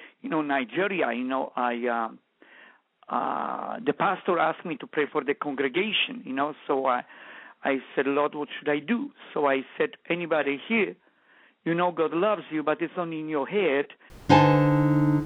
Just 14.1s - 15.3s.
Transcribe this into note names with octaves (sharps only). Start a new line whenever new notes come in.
D3 D#4 C5 G#5 A5